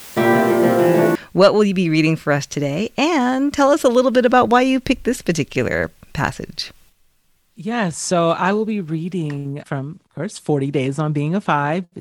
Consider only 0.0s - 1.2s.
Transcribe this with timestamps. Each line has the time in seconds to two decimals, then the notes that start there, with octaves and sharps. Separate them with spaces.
0.16 A#2 E4 G4
0.32 F3 C4
0.48 A#2
0.63 F3 C4
0.79 E3
0.94 A3 D4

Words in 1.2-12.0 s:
what will you be reading for us today? And tell us a little bit about why you picked this particular passage. Yes, so I will be reading from, of course, 40 Days on Being a Five,